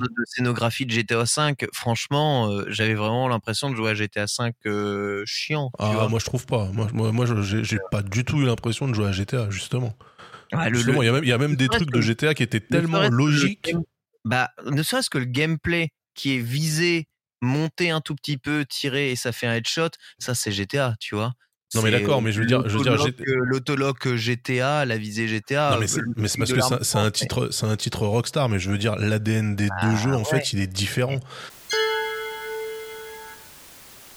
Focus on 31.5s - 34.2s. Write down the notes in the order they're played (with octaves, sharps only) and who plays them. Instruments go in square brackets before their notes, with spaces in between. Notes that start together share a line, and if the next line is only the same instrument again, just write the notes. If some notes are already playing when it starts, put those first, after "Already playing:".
[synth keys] A4 F#6 G#6 C7